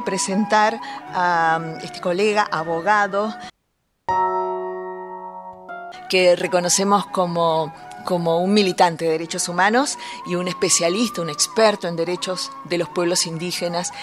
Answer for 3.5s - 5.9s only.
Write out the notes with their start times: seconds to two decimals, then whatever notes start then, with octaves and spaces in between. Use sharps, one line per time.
4.09 F#3 E5 A5 A#5
5.69 F5